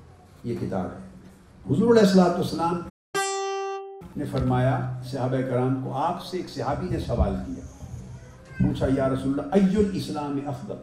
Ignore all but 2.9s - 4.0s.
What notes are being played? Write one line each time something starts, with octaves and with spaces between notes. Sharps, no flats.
G4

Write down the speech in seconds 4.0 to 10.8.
نے فرمایا صحابہ کرام کو آپ سے ایک صحابی نے سوال کیا پوچھا یا رسول اللہ ایل اسلام